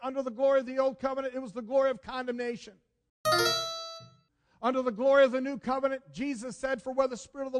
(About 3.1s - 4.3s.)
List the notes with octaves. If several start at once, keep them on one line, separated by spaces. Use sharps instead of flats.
D#5
F4
A#4
E5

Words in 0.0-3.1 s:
Under the glory of the old covenant, it was the glory of condemnation.